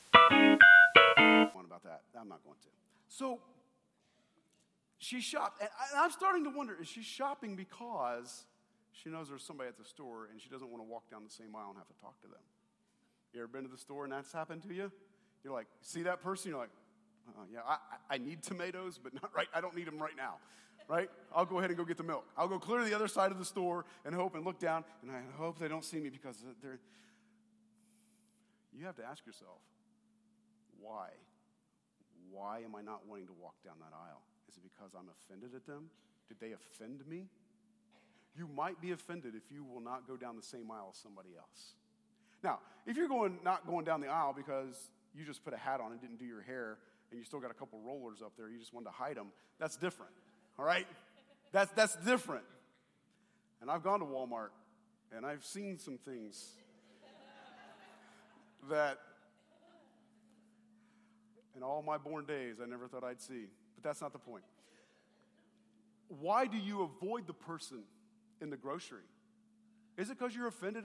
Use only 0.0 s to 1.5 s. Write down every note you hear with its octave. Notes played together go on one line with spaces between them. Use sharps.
B4 E5 D6 E6
G#3 C#4 D#4 G#4
F5 F#6 G6
A#4 B4 C#5 E5 E6
A3 D#4 A4 B4 F5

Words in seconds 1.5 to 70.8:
on about that. I'm not going to. So she shopped, and I'm starting to wonder is she shopping because she knows there's somebody at the store and she doesn't want to walk down the same aisle and have to talk to them. You ever been to the store and that's happened to you? You're like, see that person? You're like, uh, yeah, I, I need tomatoes, but not right. I don't need them right now, right? I'll go ahead and go get the milk. I'll go clear to the other side of the store and hope and look down, and I hope they don't see me because they're. You have to ask yourself, why? Why am I not wanting to walk down that aisle? Is it because I'm offended at them? Did they offend me? you might be offended if you will not go down the same aisle as somebody else. Now, if you're going not going down the aisle because you just put a hat on and didn't do your hair and you still got a couple rollers up there, you just wanted to hide them, that's different. All right? That's that's different. And I've gone to Walmart and I've seen some things that in all my born days I never thought I'd see. But that's not the point. Why do you avoid the person in the grocery? Is it because you're offended